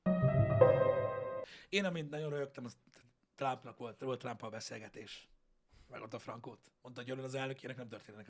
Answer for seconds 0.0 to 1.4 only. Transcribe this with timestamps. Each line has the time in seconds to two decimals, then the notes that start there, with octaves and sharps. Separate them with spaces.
0.06 F#3 D#5
0.22 C3
0.28 E5
0.34 C3
0.39 A2
0.50 D#5
0.61 C5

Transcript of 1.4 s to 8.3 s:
Én, amint nagyon rögtem, az Trumpnak volt, volt Trump beszélgetés. Meg ott a Frankót. Mondta, hogy az elnök, ilyenek nem történnek